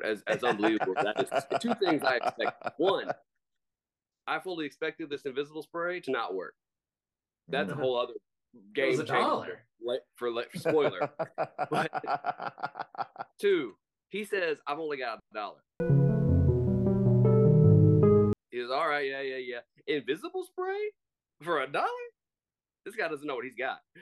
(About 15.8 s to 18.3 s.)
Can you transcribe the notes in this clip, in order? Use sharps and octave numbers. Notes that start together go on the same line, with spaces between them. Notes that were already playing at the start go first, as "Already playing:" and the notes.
Already playing: F3 B4
C#3
A3
F2
B2
G3
G3
B2
G3 A4
D#3
G#2
G#2
G#3 G#4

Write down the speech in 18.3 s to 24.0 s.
He says, All right, yeah, yeah, yeah. Invisible spray for a dollar? This guy doesn't know what he's got.